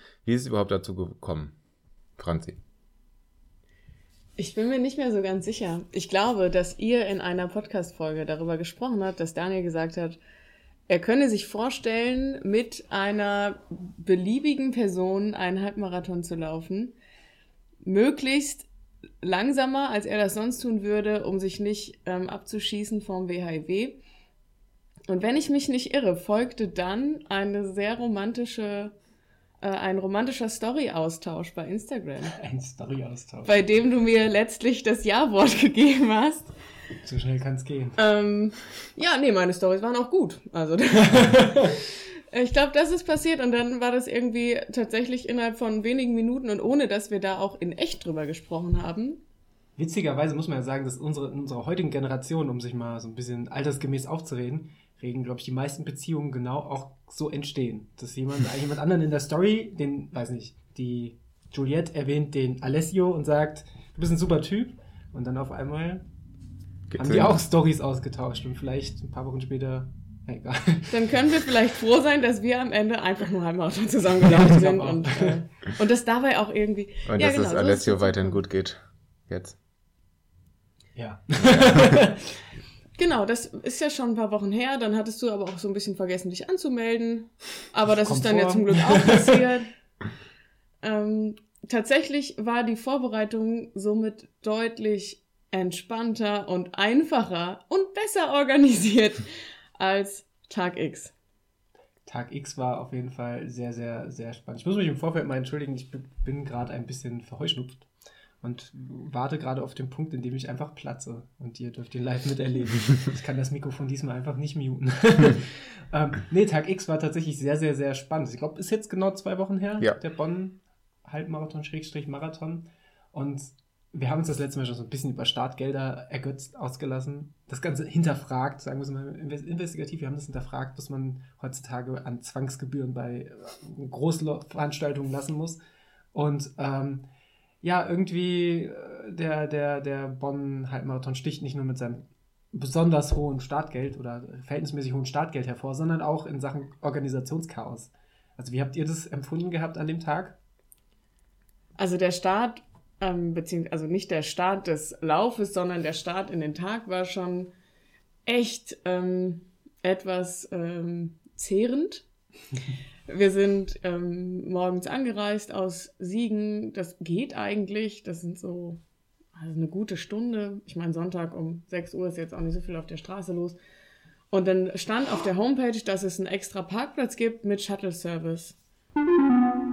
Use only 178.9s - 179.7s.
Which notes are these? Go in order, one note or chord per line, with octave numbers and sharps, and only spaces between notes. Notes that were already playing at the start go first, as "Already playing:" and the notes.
D4
F4
C#4
B3